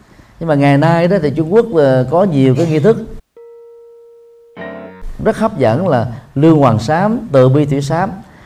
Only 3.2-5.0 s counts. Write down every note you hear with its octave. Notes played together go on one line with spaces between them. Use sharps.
A#4
F#2 D3 A3 C4 A#4 A#6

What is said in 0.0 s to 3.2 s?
Nhưng mà ngày nay đó thì Trung Quốc ờ, có nhiều cái nghi thức